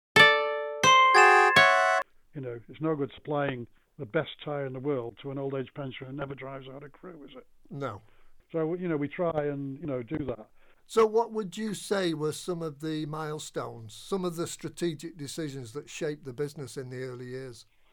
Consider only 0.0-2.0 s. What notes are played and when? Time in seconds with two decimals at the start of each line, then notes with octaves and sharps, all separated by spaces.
0.16 A4 D5
0.83 C5 C6 C7
1.15 F#4 G#4 G5 G#6 A6 E7
1.56 C#5 E5 F#5 C#6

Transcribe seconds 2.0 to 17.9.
You know, it's no good supplying the best tyre in the world to an old age pensioner who never drives out a Crewe, is it? No. So you know, we try and you know do that. So, what would you say were some of the milestones, some of the strategic decisions that shaped the business in the early years?